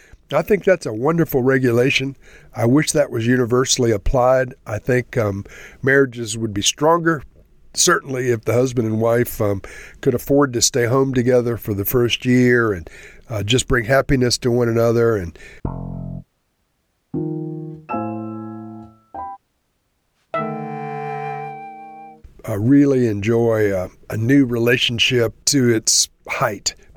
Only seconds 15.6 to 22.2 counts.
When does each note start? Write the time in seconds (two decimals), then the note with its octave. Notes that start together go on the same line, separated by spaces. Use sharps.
15.64 F1
17.14 D#3 F3
17.89 A2 C5 F5 G#5 E6 E7
19.14 G5 B5
20.34 D3 D#3 A3 E5 G5